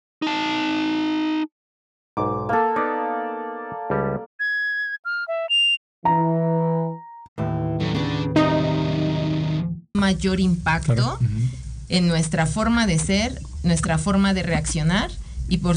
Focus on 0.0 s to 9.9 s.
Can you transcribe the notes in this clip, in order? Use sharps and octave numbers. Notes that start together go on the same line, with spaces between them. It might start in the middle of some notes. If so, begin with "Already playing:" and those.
D#4 A5
B1 G#2 D6
A#3 A4
B3 D#4 D5
C#2 G3 C#4
G#6
F6
E5
F7
E3 A#5
D#2 A2 E3
F#2 D3
C#3 B3 D4 F#5
C3 D#3 F#3 G3 D#4 D#5